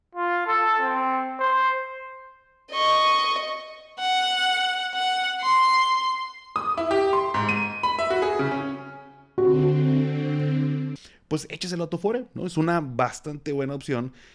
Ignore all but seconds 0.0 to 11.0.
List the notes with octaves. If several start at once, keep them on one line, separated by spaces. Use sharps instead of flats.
F4
A4
C4
C5
D#5 C#6
F#5
F#5
C6
D#6
E4
G4
C6
G#2
D#7
B5
E5
F#4
G#4
C#3
C#4
D3 C4 F#4